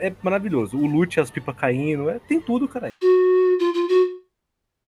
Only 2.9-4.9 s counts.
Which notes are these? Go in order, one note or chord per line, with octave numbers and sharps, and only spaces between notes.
F#4
F4
F4
F#4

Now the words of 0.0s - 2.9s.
é maravilhoso. O loot, as pipas caindo, é, tem tudo, cara.